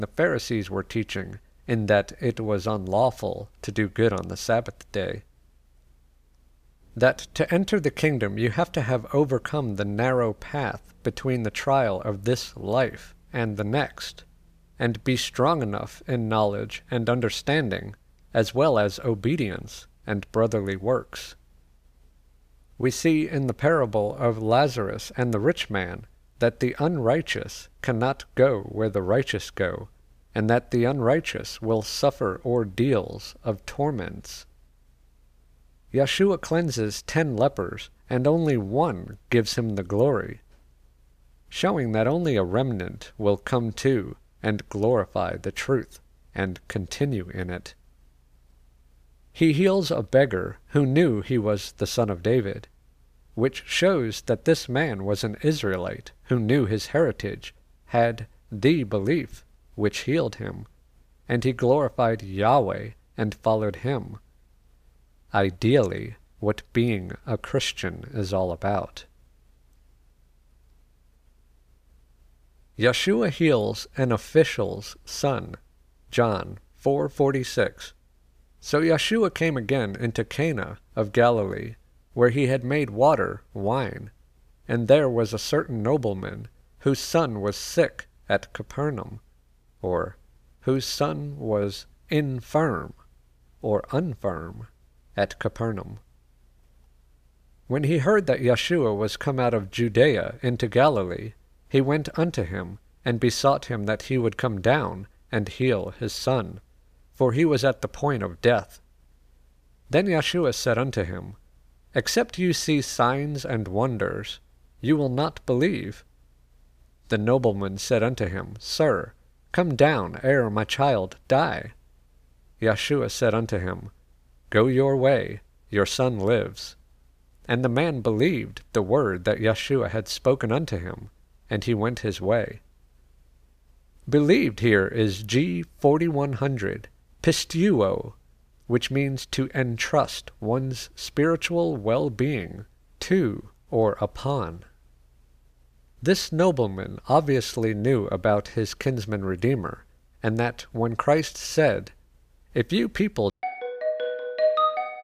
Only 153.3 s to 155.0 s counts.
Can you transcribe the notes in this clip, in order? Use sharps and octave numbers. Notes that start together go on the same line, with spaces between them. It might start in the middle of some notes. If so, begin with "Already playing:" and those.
F#5
B4
D#5
B4
B4
D#5
D#6
F#5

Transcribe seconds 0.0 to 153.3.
the Pharisees were teaching, in that it was unlawful to do good on the Sabbath day. That to enter the kingdom you have to have overcome the narrow path between the trial of this life and the next, and be strong enough in knowledge and understanding, as well as obedience and brotherly works. We see in the parable of Lazarus and the rich man that the unrighteous cannot go where the righteous go, and that the unrighteous will suffer ordeals of torments. Yeshua cleanses ten lepers, and only one gives him the glory, showing that only a remnant will come to and glorify the truth and continue in it. He heals a beggar who knew he was the son of David which shows that this man was an Israelite who knew his heritage, had the belief which healed him, and he glorified Yahweh and followed him. Ideally, what being a Christian is all about. Yeshua heals an official's son, John 4:46. So Yeshua came again into Cana of Galilee, where he had made water wine. And there was a certain nobleman whose son was sick at Capernaum, or whose son was infirm, or unfirm, at Capernaum. When he heard that Yeshua was come out of Judea into Galilee, he went unto him, and besought him that he would come down and heal his son, for he was at the point of death. Then Yeshua said unto him, Except you see signs and wonders, you will not believe. The nobleman said unto him, Sir, come down ere my child die. Yeshua said unto him, Go your way, your son lives. And the man believed the word that Yeshua had spoken unto him, and he went his way. Believed here is G4100 pisteuo, which means to entrust one's spiritual well being to or upon. This nobleman obviously knew about his kinsman redeemer, and that when Christ said, If you people